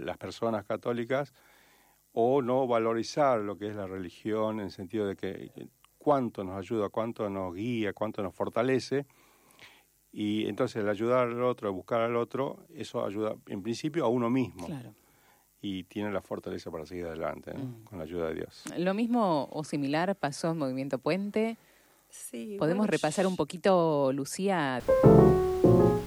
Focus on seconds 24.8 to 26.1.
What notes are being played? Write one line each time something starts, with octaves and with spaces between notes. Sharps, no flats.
C5
C#2 C3 E3 A4
F#4
B1 A2 F3 F#4
G#4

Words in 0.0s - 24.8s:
las personas católicas o no valorizar lo que es la religión en el sentido de que cuánto nos ayuda, cuánto nos guía, cuánto nos fortalece y entonces el ayudar al otro, el buscar al otro, eso ayuda en principio a uno mismo. y tiene la fortaleza para seguir adelante, mm. con la ayuda de Dios. Lo mismo o similar pasó en Movimiento Puente. Sí, Podemos repasar un poquito, Lucía,